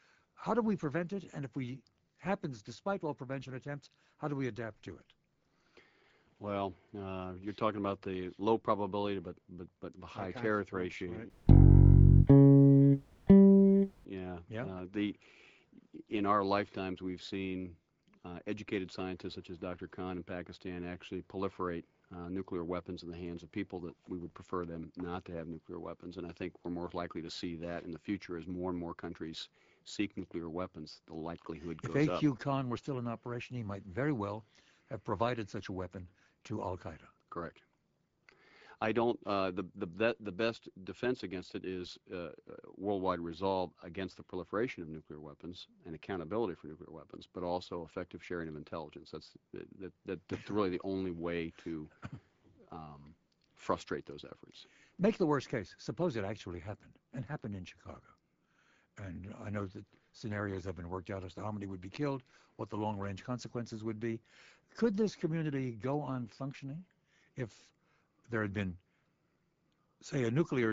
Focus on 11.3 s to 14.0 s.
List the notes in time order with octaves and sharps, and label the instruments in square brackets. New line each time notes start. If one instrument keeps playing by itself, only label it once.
[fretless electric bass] F#1
C#3
G3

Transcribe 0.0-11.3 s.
How do we prevent it? And if we happens despite all prevention attempts, how do we adapt to it? Well, uh, you're talking about the low probability but but but high High terror consequence, ratio. right.